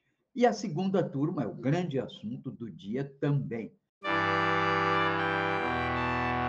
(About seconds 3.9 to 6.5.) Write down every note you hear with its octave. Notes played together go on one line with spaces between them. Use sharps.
G2 E3 D5
G5
E2 B2
A5